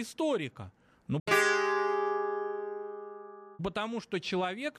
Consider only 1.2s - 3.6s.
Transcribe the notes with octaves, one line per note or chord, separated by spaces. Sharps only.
G#3 G4